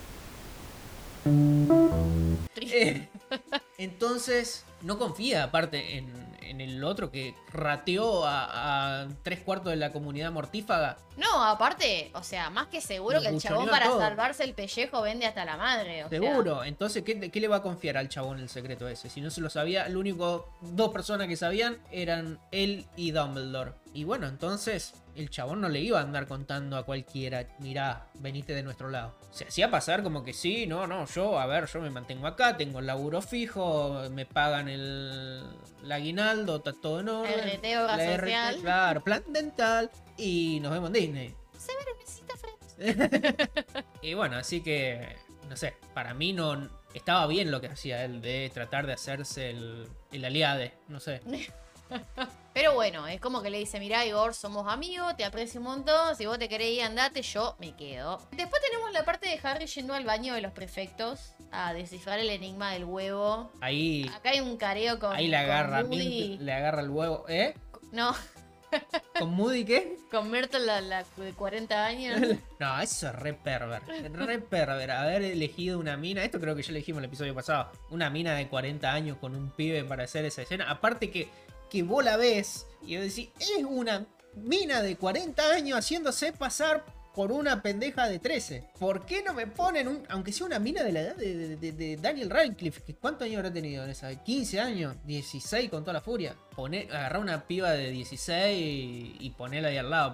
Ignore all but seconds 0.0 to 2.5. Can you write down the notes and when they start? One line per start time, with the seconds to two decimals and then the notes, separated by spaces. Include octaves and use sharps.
1.26 D3
1.70 E4
1.91 E2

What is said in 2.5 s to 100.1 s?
Tri- Eh, entonces, no confía aparte en, en el otro que rateó a, a tres cuartos de la comunidad mortífaga. No, aparte, o sea, más que seguro que el chabón para todo. salvarse el pellejo vende hasta la madre. o sea. Seguro. Entonces, ¿qué, qué le va a confiar al chabón el secreto ese? Si no se lo sabía, lo único dos personas que sabían eran él y Dumbledore. Y bueno, entonces el chabón no le iba a andar contando a cualquiera, mirá, venite de nuestro lado. Se hacía pasar como que sí, no, no, yo, a ver, yo me mantengo acá, tengo el laburo fijo, me pagan el, el aguinaldo, está todo en orden. Obra la social. claro, plan dental y nos vemos en Disney. Severo necesita friends. Y bueno, así que, no sé, para mí no estaba bien lo que hacía él de tratar de hacerse el, el aliade, no sé. Pero bueno, es como que le dice, mirá Igor, somos amigos, te aprecio un montón, si vos te querés ir, andate, yo me quedo. Después tenemos la parte de Harry yendo al baño de los prefectos a descifrar el enigma del huevo. Ahí, Acá hay un careo con, ahí le agarra, Moody. le agarra el huevo, ¿eh? No, ¿Con Moody qué? con Myrtle la, la de 40 años. No, eso es re perver. Re perver. Haber elegido una mina. Esto creo que ya lo dijimos en el episodio pasado. Una mina de 40 años con un pibe para hacer esa escena. Aparte que, que vos la ves y vos decís, es una mina de 40 años haciéndose pasar por una pendeja de 13. ¿Por qué no me ponen un. Aunque sea una mina de la edad de, de- de- Daniel Radcliffe? ¿Cuántos años habrá tenido en esa? ¿15 años? ¿16 con toda la furia? Agarrar una piba de 16 y, y ponerla ahí al lado.